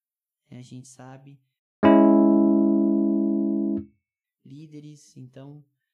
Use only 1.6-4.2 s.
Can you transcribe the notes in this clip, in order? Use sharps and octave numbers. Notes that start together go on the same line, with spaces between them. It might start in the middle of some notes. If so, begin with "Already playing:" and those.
G#3 C#4 E4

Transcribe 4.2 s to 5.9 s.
Líderes, então.